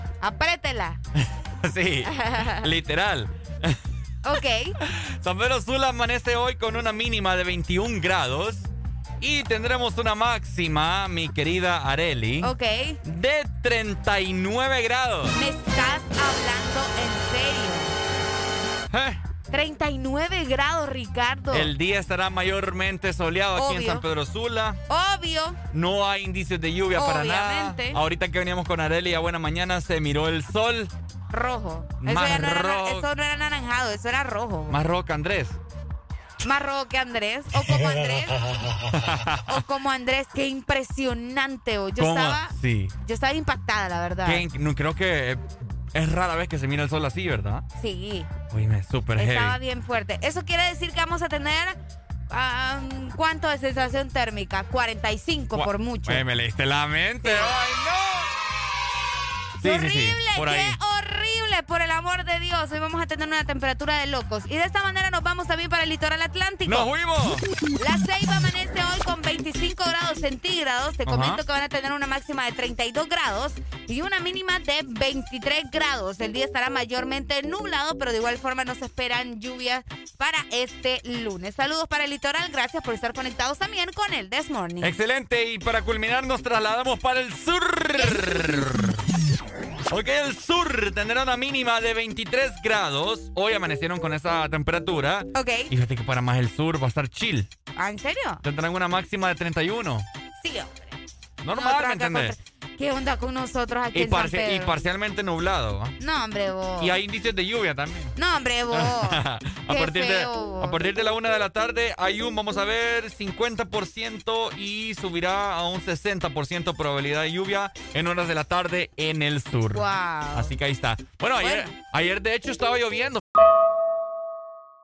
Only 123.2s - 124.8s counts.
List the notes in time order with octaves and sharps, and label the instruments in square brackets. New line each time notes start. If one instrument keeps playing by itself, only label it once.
[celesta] E5 C#6 D#6